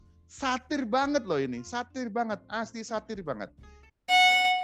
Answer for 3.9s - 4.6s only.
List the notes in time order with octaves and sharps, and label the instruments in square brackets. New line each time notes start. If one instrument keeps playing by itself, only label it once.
[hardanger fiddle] F#5